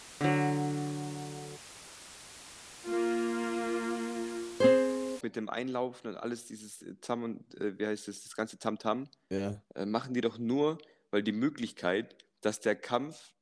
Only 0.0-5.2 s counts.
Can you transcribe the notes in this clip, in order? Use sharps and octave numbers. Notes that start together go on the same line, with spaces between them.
D3 F#3
A#3 F4
C4 G#4 C5